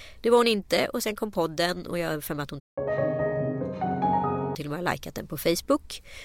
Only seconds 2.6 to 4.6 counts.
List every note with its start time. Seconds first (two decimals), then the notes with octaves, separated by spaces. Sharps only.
2.77 C#2 C#5
2.87 D#5
2.98 C3 C#5
3.01 D#3
3.19 C#2 D#5
3.40 C3 D#3
3.61 F#2 C5
3.81 C#3 F#3 C4 F#5
4.02 F#2 G#5
4.13 A#5
4.23 C#3 F#3 C4 D#6